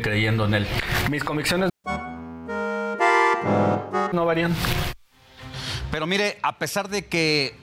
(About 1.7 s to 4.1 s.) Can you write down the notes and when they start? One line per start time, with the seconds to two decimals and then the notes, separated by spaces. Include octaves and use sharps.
1.87 D#2 G3 F#5 C#6
2.01 E2
2.48 G#3 A#4
3.00 F4 G4 A#4 F5 A5 B5
3.44 G#2 B2 D3 E3 G3 G#3
3.93 G3 F#4 G#4